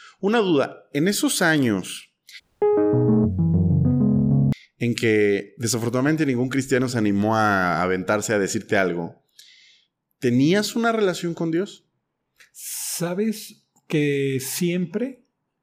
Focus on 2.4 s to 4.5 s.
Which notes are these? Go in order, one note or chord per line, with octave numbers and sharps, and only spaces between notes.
G#4
D#4
B2
A3
F#2
E3
F#2
C#3
B3
G#3
C#2
C#3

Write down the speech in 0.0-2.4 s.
Una duda, en esos años